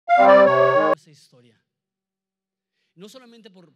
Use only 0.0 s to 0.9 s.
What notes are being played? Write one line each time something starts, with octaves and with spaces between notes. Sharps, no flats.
F5
G3 C4
D5
C3 C#5
D#3 G#3